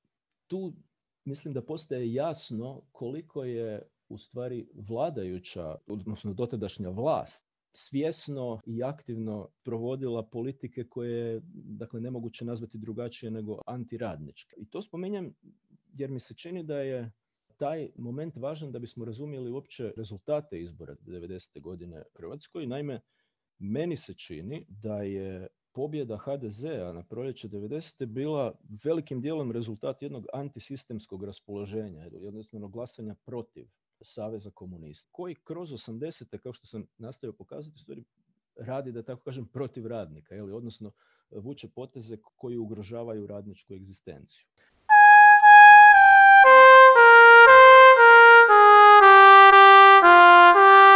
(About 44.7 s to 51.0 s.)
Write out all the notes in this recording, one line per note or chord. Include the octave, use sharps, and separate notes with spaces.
G#5
G#5
G5
C5
A#4
C5
A#4
G#4
G4
G4
F4
G4